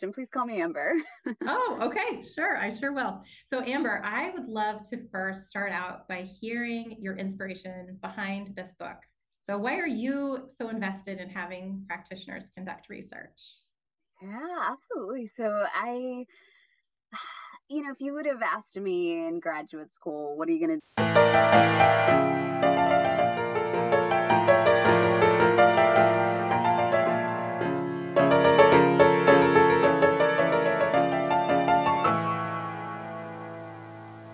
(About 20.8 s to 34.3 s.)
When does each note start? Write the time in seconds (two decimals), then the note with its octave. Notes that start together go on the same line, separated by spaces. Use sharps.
20.97 A2 E3
21.15 A#4 D5
21.34 E5 G5
21.52 A2 E3 D5 F5
21.80 E5 G5
22.07 C#3 F3 E5 G5
22.63 C#3 F3 D5 F5
22.77 F5 A5
22.86 E5
22.91 D5 F5
23.05 E5 G5
23.18 A#2 F3 D5 F5
23.37 A#4
23.55 A4
23.73 A#2 F3 A#4
23.92 A4 C#5
24.11 E5 G5
24.29 A2 F3 G5 A#5
24.47 C#5 E5
24.66 A#4 D5
24.84 A2 F3 A#4
25.03 A#4
25.22 A4
25.39 A2 F3 A#4
25.58 D5 F5
25.77 E5 G5
25.95 A2 F3 E5 G5
26.51 A#2 F3 G5 A#5
26.64 F5 A5
26.78 D5 F5
26.92 C#5 E5
27.06 A#2 F3
27.61 C#3 F3
28.16 C#3 F3 C#5 E5
28.31 A#4 D5
28.44 A#4 D5
28.58 A4 C#5
28.72 C#3 F3 A#4
29.00 A4 C#5
29.27 C#3 F3 A4 C#5
29.42 A#4
29.55 A4
29.70 A#4
29.83 C#3 E3 A4 C#5
30.02 A4 C#5
30.20 A#4 D5
30.38 C#3 E3 C#5 E5
30.52 A#4 D5
30.66 C#5 E5
30.80 C#5 E5
30.94 C#3 F3 D5 F5
31.12 E5 G5
31.31 F5 A5
31.49 C#3 F3 D5 F5
31.68 F5 A5
31.86 A5 C#6
32.04 A2 E3 C#6 E6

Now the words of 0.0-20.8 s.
And please call me Amber. oh, okay. Sure. I sure will. So, Amber, I would love to first start out by hearing your inspiration behind this book. So, why are you so invested in having practitioners conduct research? Yeah, absolutely. So, I, you know, if you would have asked me in graduate school, what are you going